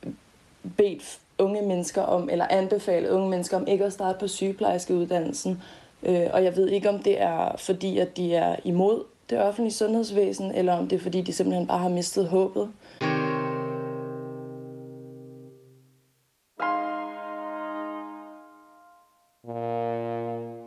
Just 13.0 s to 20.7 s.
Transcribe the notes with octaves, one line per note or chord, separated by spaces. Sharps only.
C3 D#3 C4 A#4 C#5
G#3 D#4 F5 G#5 C6
A#2